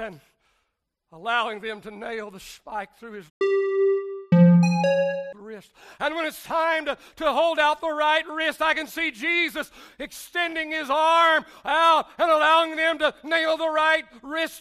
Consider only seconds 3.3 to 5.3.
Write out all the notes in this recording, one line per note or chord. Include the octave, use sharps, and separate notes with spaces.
G4
F3
G#5
C#5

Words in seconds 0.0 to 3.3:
and allowing them to nail the spike through his